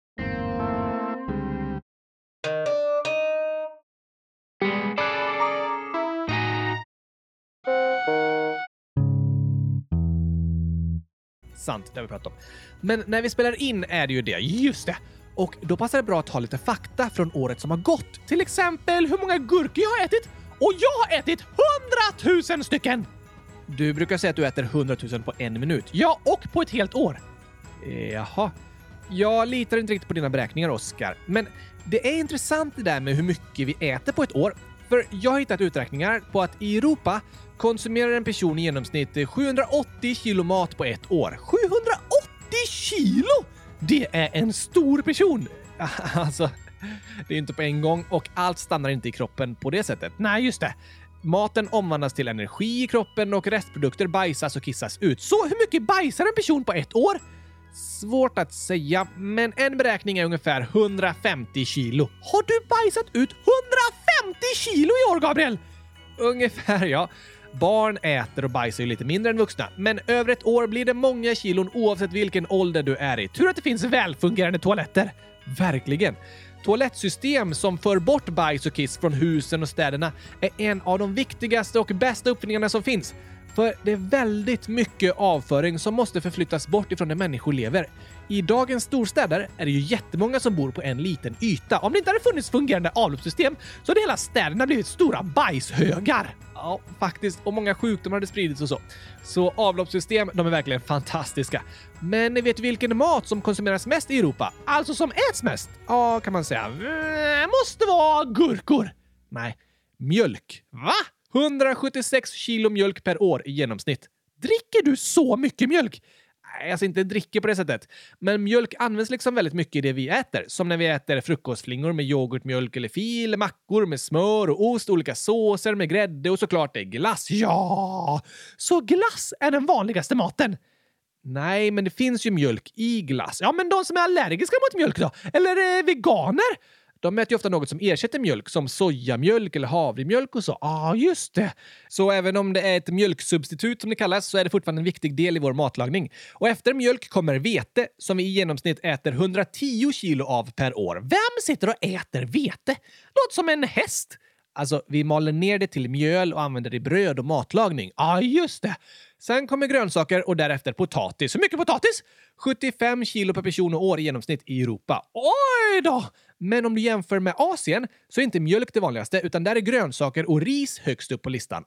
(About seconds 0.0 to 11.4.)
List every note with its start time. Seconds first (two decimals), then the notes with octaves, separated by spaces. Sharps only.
0.19 G1 E2 G#2 A#3 C4
0.59 A3 E4
1.28 C#2 D3 G3 G#3
2.44 D#3
2.66 D4
3.05 D#4
4.61 G3 G#3 B3
4.98 C#4 G#4 A4 D5 B5 F#6
5.40 A#5 D6 D#6
5.94 E4
6.29 A2 D#4 F#4 G#5 A#5
7.67 C4 F#5
8.07 D#3
8.97 G#2 C#3
9.92 E2